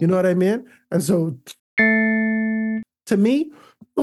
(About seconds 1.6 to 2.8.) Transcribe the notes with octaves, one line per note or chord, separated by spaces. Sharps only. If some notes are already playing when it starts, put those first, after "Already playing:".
A3 A6 C7 C#7